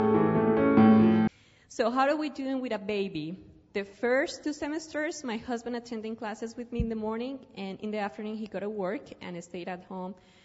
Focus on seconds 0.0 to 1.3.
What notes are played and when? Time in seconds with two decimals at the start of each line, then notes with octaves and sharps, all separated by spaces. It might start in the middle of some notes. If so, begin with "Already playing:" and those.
Already playing: A2 A3 C#4 G#4 A4
0.14 E3
0.35 A3
0.57 C#4
0.77 A2
0.99 F3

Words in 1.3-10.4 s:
So, how are we doing with a baby? The first two semesters, my husband attending classes with me in the morning, and in the afternoon he go to work and I stayed at home